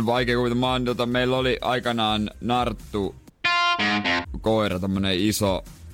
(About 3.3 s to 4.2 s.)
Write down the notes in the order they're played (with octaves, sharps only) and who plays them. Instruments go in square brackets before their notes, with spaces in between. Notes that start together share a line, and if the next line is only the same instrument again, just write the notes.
[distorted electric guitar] F4
G#2
F2